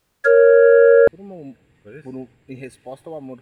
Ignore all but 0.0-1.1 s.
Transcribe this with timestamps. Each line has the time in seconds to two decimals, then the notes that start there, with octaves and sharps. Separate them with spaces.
0.25 A#4 C#5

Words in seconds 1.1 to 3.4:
por, uma, Por por um, em resposta ao amor